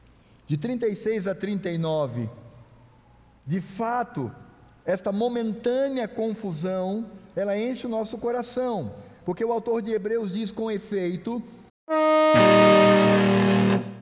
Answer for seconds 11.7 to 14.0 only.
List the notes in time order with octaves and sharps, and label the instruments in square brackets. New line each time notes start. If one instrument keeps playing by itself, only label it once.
[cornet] D#4
[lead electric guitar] A#2 G3